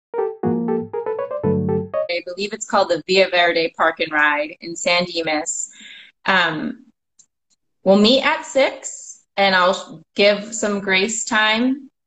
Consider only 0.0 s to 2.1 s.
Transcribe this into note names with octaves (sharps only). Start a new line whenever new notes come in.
A#4
G4 A4
G#2 F3 A#3 F#4 G#4
G4 A4
G#4 A#4
A4 B4
B4 C#5
C5 D5
G2 D3 F#3 A3 A4 B4
G4 A4
C#5 D#5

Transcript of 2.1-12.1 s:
I believe it's called the Via Verde Park and Ride in San Dimas. Um, we'll meet at six, and I'll give some grace time.